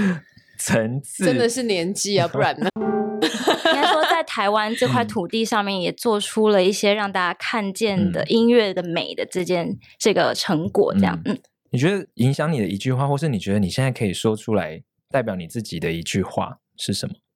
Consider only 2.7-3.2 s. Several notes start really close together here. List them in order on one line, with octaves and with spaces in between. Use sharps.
A3 G4 G#3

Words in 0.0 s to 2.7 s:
层次真的是年纪啊，不然呢？